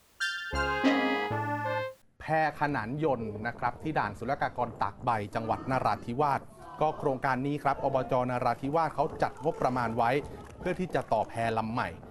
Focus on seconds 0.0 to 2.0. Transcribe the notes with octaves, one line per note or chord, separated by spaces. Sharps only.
F6 G6 A6
C#2 G#4 C5 F6
G#2 A#3 C4 C#4 D#5 B5
A2 D4
C5